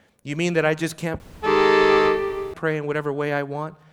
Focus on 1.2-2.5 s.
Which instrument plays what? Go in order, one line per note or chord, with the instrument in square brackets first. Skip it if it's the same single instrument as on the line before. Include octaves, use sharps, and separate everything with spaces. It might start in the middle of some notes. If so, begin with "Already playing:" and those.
[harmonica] D#3 G#3 A4 [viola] G4